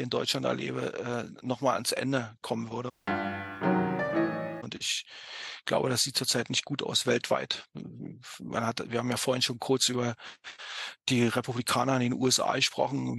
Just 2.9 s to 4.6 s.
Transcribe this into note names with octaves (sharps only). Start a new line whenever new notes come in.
G2 F4
F#2 C3 D#3 F#3 C#4
D5
A2 E3 C#5 D#5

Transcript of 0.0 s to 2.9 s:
in Deutschland erlebe, äh, nochmal ans Ende kommen würde.